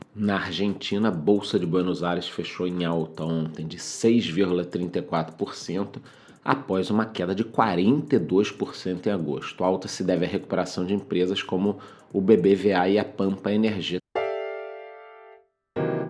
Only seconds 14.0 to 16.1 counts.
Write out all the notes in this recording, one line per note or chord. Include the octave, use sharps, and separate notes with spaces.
G4 A4 D5 E5 F5
C3 D#3 E3 F#3 A#3